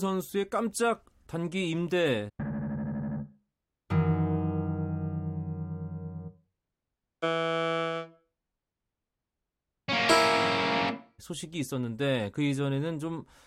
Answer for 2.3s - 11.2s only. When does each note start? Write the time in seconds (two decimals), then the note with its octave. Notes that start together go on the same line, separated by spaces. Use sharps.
2.40 D3 G#3 A3
3.90 F#2 D#3 E3
7.23 E3
9.89 A#3 C#4
10.09 E4 A#4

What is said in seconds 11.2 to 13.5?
소식이 있었는데 그 이전에는 좀